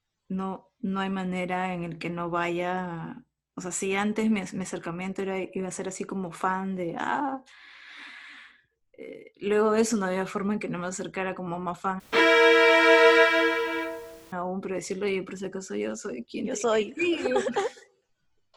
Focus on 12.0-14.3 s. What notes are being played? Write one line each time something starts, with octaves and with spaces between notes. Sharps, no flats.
E4 A#4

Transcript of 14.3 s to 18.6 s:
aún, pero decirlo, oye, por si acaso yo soy quien yo soy.